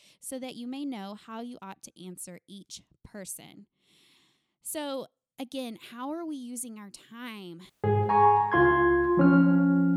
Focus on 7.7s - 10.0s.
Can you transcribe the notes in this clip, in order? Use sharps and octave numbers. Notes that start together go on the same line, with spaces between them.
G#2 G#4
G#5 A#5 C#6
C#2 F4 C6 G#6
F3 C#4 F6